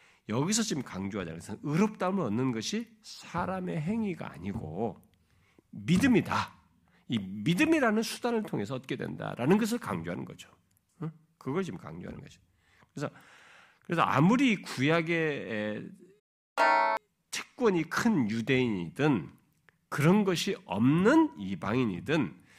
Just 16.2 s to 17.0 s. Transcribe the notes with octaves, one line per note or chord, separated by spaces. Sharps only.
D#3 A3 C#4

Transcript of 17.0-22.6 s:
채권이 큰 유대인이든 그런 것이 없는 이방인이든